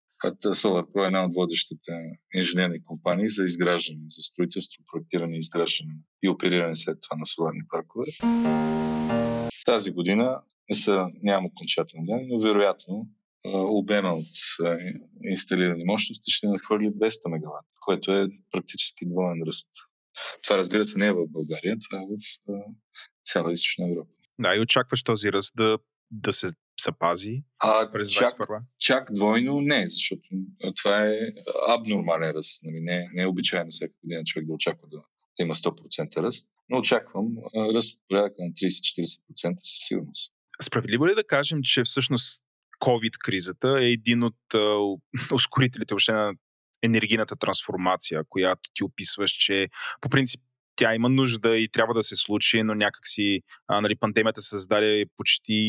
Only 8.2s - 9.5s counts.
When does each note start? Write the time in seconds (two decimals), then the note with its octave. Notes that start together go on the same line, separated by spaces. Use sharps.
8.22 A#3
8.44 D#2
9.09 A#2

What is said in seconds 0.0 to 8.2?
Pro е една от водещите инженерни компании за изграждане, за строителство, проектиране, изграждане и опериране след това на соларни паркове.